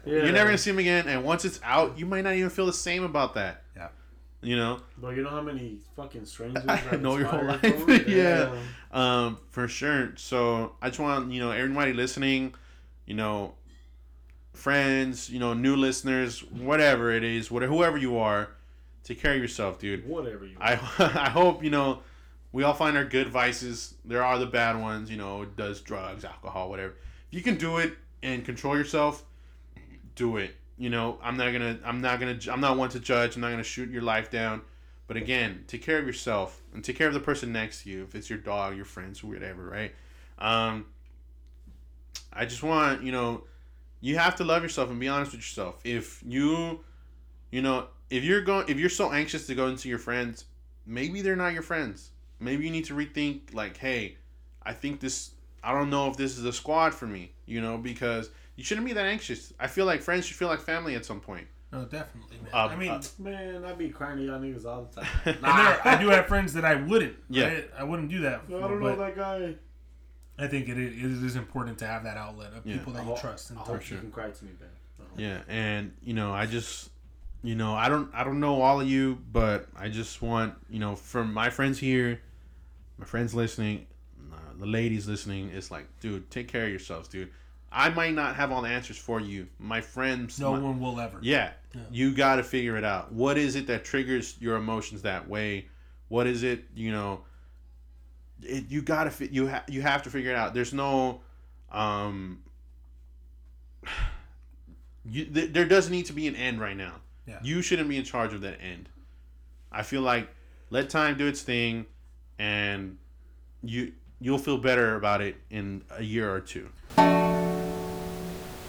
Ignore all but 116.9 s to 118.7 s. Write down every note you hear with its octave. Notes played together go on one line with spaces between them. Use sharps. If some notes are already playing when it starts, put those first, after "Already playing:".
F3 A3 D4 F#4 A5